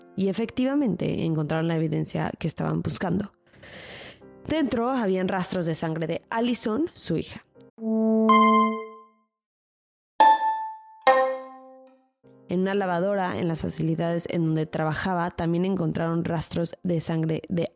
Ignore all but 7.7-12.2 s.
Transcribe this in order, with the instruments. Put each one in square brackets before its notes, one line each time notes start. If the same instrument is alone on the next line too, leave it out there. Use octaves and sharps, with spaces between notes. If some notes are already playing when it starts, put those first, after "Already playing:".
[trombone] A3
[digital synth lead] C6
[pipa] A5
C4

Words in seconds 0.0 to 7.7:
Y efectivamente encontraron la evidencia que estaban buscando. Dentro habían rastros de sangre de Allison, su hija.